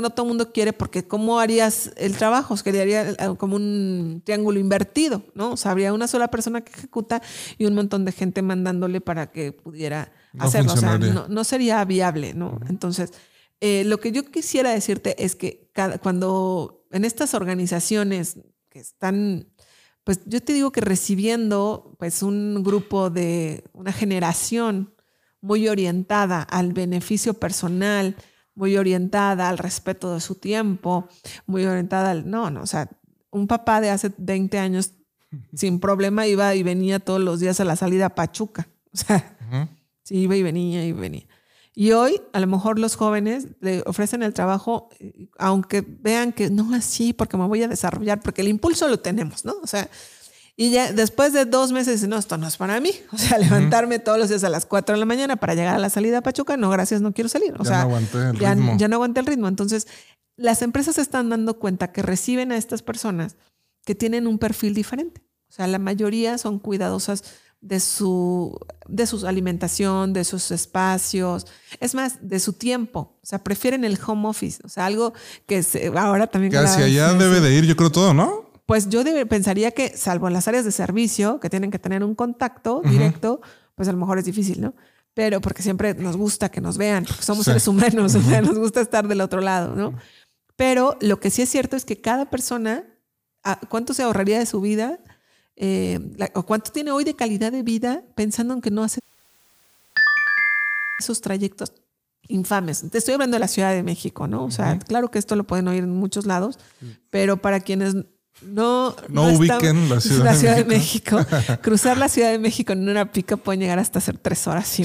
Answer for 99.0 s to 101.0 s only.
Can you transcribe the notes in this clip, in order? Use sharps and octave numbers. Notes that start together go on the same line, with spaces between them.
A6
D6
D7
G#6
C7